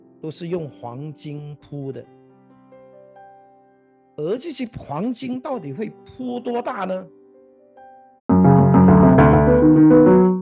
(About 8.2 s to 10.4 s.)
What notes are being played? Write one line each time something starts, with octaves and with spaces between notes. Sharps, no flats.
F#2
C#3
F#2
F#2
D2
C3
D2
D2
B3
D#3
D#3
B3
F#3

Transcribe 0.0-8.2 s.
都是用黄金铺的。而这些黄金到底会铺多大呢？